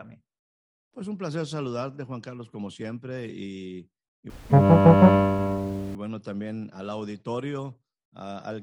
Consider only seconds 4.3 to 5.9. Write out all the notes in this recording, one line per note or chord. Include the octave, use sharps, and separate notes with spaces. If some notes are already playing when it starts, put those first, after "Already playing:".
G2 C#3
E3
E3
F#3